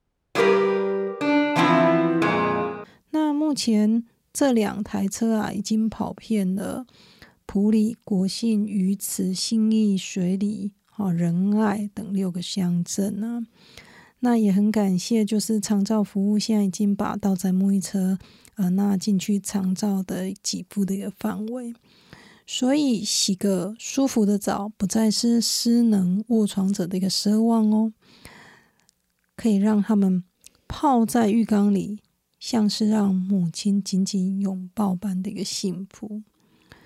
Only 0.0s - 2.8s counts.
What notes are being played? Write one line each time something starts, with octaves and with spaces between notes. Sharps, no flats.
F#3 G3 A3 G4 A#4 B4
D4
E3 F3 B3 C4 E4
F2 A#2 G#3